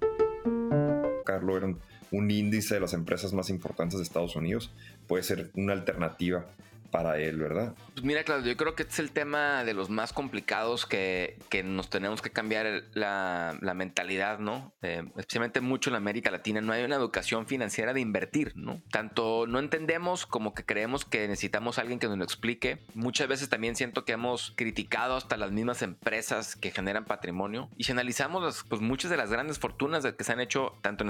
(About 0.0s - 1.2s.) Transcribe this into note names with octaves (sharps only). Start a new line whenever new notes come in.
A4
A4
A#3
D3
D4
C5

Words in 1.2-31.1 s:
Carlos, era un, índice de las empresas más importantes de Estados Unidos, puede ser una alternativa para él, ¿verdad? Pues mira, Claudio, yo creo que este es el tema de los más complicados que, nos tenemos que cambiar la, mentalidad, ¿no? Eh, especialmente mucho en América Latina, no hay una educación financiera de invertir, ¿no? Tanto no entendemos como que creemos que necesitamos alguien que nos lo explique. Muchas veces también siento que hemos criticado hasta las mismas empresas que generan patrimonio. Y si analizamos pues, muchas de las grandes fortunas que se han hecho tanto en